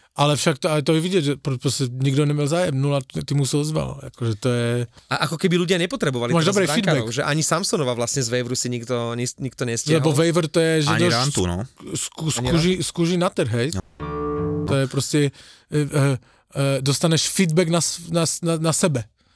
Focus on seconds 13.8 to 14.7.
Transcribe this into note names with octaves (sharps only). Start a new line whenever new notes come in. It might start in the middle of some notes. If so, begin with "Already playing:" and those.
D2 E3 D6
G2 E3 G3